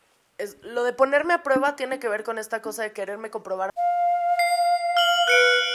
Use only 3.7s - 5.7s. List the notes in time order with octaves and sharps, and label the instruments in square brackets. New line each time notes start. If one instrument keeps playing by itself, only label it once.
[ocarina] F5
[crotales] C7
F6 F#7
[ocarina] B4 [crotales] F#6 C#7 D7